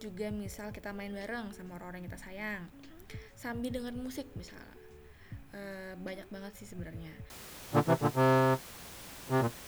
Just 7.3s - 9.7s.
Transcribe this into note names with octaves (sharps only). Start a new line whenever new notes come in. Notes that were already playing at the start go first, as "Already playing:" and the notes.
A#2 D3
C3 E3
A#2 D3
C3
C3
A#2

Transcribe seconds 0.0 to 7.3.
juga misal kita main bareng sama orang-orang yang kita sayang. Sambil dengar musik misalnya Eh, banyak banget sih sebenarnya.